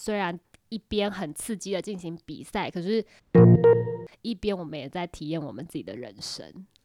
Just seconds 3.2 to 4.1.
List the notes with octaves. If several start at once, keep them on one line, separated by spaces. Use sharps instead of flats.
A#2 F3 A#4
A#4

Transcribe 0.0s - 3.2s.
虽然一边很刺激的进行比赛，可是